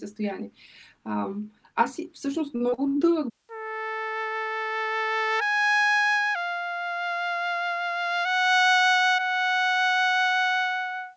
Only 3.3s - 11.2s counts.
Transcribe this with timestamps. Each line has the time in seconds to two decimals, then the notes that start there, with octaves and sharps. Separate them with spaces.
3.52 A4
5.41 G#5
6.35 F5
8.25 F#5
9.19 F#5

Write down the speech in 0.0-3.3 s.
състояние? А, аз всъщност много дълъг